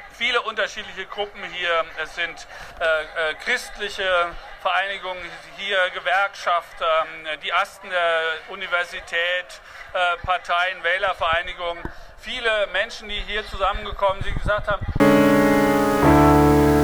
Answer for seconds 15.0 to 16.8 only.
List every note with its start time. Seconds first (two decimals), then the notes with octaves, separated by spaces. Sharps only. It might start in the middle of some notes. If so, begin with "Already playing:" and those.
Already playing: D3 G#3 C#4 G#4
16.02 D2 D3 A3 E4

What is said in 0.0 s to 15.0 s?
viele unterschiedliche Gruppen hier. Es sind äh, äh, christliche Vereinigungen hier, Gewerkschaft, äh, die Asten der Universität, äh, Parteien, Wählervereinigungen. Viele Menschen, die hier zusammengekommen sind, gesagt haben,